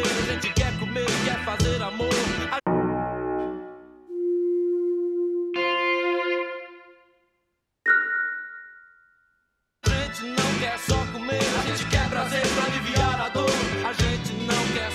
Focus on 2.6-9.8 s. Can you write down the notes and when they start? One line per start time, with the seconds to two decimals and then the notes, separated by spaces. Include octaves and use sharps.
2.67 B1
4.08 F4
5.56 F4 C5
7.86 F6 F#6 A#6